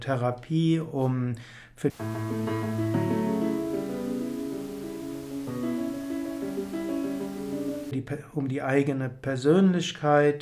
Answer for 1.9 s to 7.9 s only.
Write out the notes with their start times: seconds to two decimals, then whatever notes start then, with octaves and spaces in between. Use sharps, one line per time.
1.99 A2
2.15 A2
2.30 A3
2.47 A2
2.63 A2
2.78 E4
2.94 F#3
3.10 A3
3.25 C#3
3.41 E4
3.57 C#3
3.73 G3
3.89 B3
4.04 C#3
4.20 E4
4.36 C#3
4.52 G3
4.67 C#3
4.83 E4
4.99 C#3
5.15 C#4
5.31 C#4
5.47 B2
5.63 E4
5.78 C#4
5.94 C#4
6.10 E4
6.25 C#4
6.42 G3
6.57 G3
6.73 E4
6.89 C#4
7.04 G3
7.20 G3
7.36 C#3
7.52 D4
7.68 D4